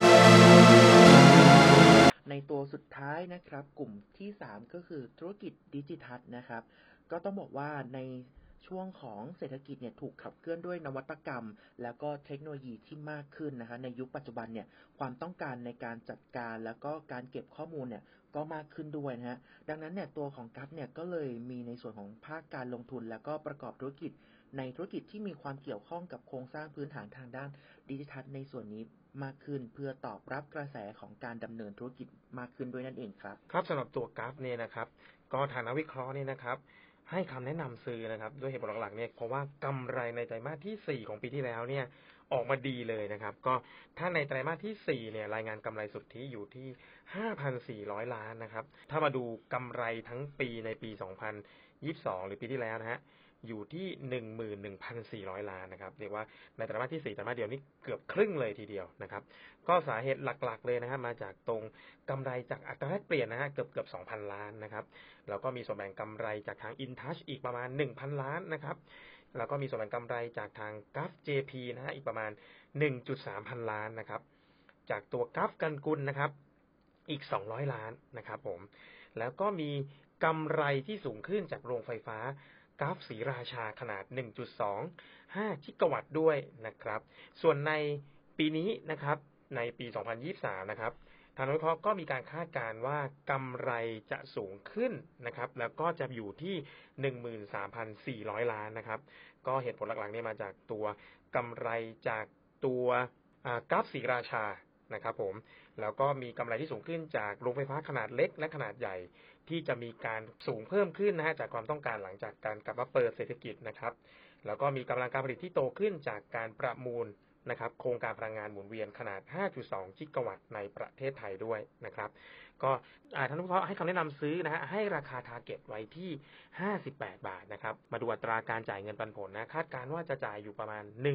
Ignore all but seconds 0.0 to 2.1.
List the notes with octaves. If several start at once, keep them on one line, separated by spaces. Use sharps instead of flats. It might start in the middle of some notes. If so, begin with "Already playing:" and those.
Already playing: A#2 F3 A3 E5
E5
F2 C#3 E3 A3 F5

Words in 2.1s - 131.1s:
ในตัวสุดท้ายนะครับกลุ่มที่ 3 ก็คือธุรกิจดิจิทัลนะครับ ก็ต้องบอกว่าในช่วงของเศรษฐกิจเนี่ยถูกขับเคลื่อนด้วยนวัตกรรมแล้วก็เทคโนโลยีที่มากขึ้นนะคะในยุคปัจจุบันเนี่ยความต้องการในการจัดการแล้วก็การเก็บข้อมูลเนี่ยก็มากขึ้นด้วยนะฮะดังนั้นเนี่ยตัวของกัฟเนี่ยก็เลยมีในส่วนของภาคการลงทุน แล้วก็ประกอบธุรกิจในธุรกิจที่มีความเกี่ยวข้องกับโครงสร้างพื้นฐานทางด้านดิจิทัลในส่วนนี้มากขึ้นเพื่อตอบรับกระแสของการดำเนินธุรกิจมากขึ้นด้วยนั่นเองครับ ครับสำหรับตัวกราฟเนี่ยนะครับก็ทางนักวิเคราะห์เนี่ยนะครับ ให้คำแนะนำซื้อนะครับด้วยเหตุผลหลักๆเนี่ยเพราะว่ากำไรในไตรมาสที่ 4 ของปีที่แล้วเนี่ย ออกมาดีเลยนะครับ ก็ ถ้าในไตรมาสที่ 4 เนี่ยรายงานกำไรสุทธิอยู่ที่ 5,400 ล้านนะครับ ถ้ามาดูกำไรทั้งปีในปี 2022 หรือปีที่แล้วนะฮะ อยู่ที่ 11,400ล้านนะครับเรียกว่า ในไตรมาสที่4ไตรมาสเดียวนี่เกือบครึ่งเลยทีเดียวนะครับ ก็สาเหตุหลักๆเลยนะครับมาจากตรง กำไรจากอัตราแลกเปลี่ยนนะฮะเกือบเกือบ2,000ล้านนะครับ แล้วก็มีส่วนแบ่งกำไรจากทาง InTouch อีกประมาณ1,000ล้านนะครับ แล้วก็มีส่วนแบ่งกำไรจากทาง g a f JP นะฮะอีกประมาณ 1.3 พันล้านนะครับ จากตัว g a f กันกุลนะครับ อีก 200 ล้านนะครับผม แล้วก็มีกำไรที่สูงขึ้นจากโรงไฟฟ้ากราฟสีราชาขนาด 1.25 กิกะวัตต์ด้วย นะครับส่วนในปีนี้นะครับในปี 2023 นะครับ ทางนักวิเคราะห์ก็มีการคาดการณ์ว่ากำไรจะสูงขึ้นนะครับ แล้วก็จะอยู่ที่ 13,400 ล้านนะครับ ก็เหตุผลหลักๆเนี่ยมาจากตัวกำไรจากตัวกราฟสีราชานะครับผมแล้วก็มีกำไรที่สูงขึ้นจากโรงไฟฟ้าขนาดเล็กและขนาดใหญ่ที่จะมีการสูงเพิ่มขึ้นนะฮะจากความต้องการหลังจากการกลับมาเปิดเศรษฐกิจนะครับแล้วก็มีกำลังการผลิตที่โตขึ้นจากการประมูลนะครับโครงการพลังงานหมุนเวียนขนาด 5.2 กิกะวัตต์ในประเทศไทยด้วยนะครับ ก็ ท่านผู้ชมให้คำแนะนำซื้อนะฮะให้ราคา target ไว้ที่ 58 บาทนะครับ มาดูอัตราการจ่ายเงินปันผลนะ คาดการณ์ว่าจะจ่ายอยู่ประมาณ